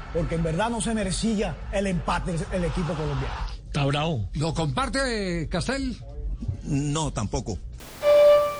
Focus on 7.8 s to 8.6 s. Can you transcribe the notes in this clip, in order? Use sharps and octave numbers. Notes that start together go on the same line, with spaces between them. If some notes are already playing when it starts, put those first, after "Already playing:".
D5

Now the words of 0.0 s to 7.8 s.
porque en verdad no se merecía el empate el equipo colombiano. Está bravo. ¿Lo comparte Castel? No, tampoco.